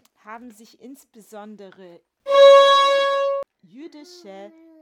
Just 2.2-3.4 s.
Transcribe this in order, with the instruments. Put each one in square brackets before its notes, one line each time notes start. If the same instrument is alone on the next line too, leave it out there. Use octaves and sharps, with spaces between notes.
[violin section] C#5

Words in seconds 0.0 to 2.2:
haben sich insbesondere